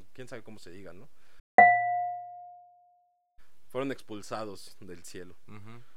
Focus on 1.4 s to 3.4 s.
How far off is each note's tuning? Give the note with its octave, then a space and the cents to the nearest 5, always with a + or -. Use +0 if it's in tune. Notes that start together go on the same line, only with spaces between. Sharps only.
F5 +30